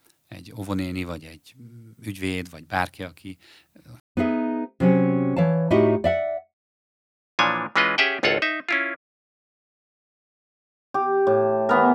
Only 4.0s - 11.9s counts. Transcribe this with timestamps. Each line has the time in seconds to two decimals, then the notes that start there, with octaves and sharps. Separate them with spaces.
4.17 B3 D#4 G#4 E5
4.80 C3 F#3 C#4
5.36 E3 C#5 F5 A5
5.70 A2 D#4 E4 F#4 G4 D#5
6.04 D5 E5 F#5
7.39 A#2 E3 F3 D4 C#5 G#5
7.76 E3 G#3 C#4 F4 B4 D#5
7.98 C#4 G4 G#4 E5 F#5 G5
8.23 G#1 C#2 F4 A4 C#5 F#5
8.42 D#4 E5
8.69 C#4 E4 F4
10.94 G4
11.27 A2
11.69 E3 B3 A#4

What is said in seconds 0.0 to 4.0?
egy ovonéni, vagy egy ügyvéd, vagy bárki, aki